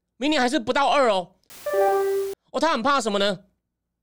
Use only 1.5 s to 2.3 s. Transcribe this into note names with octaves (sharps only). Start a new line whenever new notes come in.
D5
G4
G5
G4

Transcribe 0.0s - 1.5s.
明年还是不到二哦。